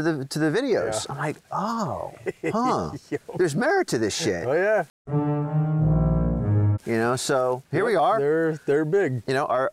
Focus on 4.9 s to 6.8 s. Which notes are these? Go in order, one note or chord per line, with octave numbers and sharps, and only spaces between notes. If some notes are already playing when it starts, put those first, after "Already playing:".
D3
D#3
A#1
G#2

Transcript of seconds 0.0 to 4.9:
the to the videos. Yeah. I'm like, oh, huh. There's merit to this shit. Oh yeah.